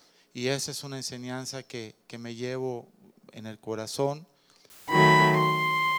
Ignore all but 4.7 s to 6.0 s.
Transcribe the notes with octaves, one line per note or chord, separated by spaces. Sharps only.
D#3 F#3 A3 B5
C6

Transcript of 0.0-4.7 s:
Y esa es una enseñanza que, que me llevo en el corazón